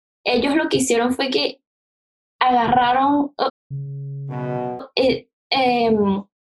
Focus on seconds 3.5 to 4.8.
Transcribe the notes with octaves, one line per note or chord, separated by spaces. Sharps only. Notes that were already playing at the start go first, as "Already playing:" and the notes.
C#3
F#2 B2